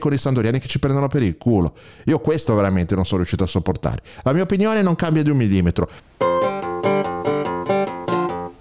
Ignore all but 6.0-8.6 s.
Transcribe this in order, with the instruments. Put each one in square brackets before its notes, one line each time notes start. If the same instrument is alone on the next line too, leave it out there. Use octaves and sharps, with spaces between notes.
[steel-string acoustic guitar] F2 C5
D3 G3
F2
D3 G3
F2
D3 G3
F2
D3 G3
F2
D3 F3
F2